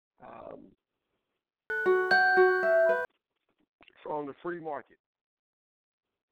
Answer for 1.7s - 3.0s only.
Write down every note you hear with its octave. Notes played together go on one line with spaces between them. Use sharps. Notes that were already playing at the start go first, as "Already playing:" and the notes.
Already playing: A4 F#6
F#4
F#5 G6
F#4
E5
B4